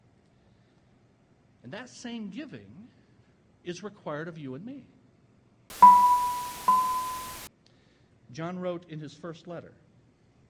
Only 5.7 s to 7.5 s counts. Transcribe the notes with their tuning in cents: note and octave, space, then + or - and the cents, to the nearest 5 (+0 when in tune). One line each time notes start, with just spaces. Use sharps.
B5 -5
B5 +45